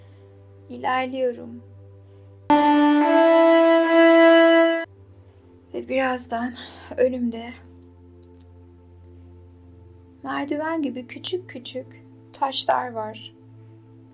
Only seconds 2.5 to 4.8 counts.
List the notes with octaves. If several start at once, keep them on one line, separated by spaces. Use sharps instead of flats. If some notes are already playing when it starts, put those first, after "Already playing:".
Already playing: D4
E4
E4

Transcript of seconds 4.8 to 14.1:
Ve birazdan önümde merdiven gibi küçük küçük taşlar var.